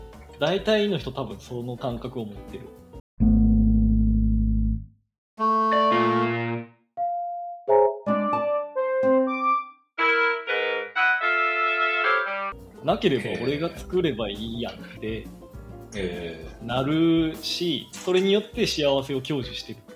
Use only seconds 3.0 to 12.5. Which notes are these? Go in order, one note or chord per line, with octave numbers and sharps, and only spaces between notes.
G#1 A3 B3
A3
D5
A#2 F4
F5
G#4 C5 C#5 E5 G#5 A#5
G#3 D4 D5
A5
C5
C4
D6
E4 A#4
G#2 A#4 B4
E4 D#5 E5 F#5
F4 A4 E5
E4 G4 A4 C5 C#5 F5
G3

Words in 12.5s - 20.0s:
なければ俺が作ればいいやんってえなるしそれによって幸せを享受してる。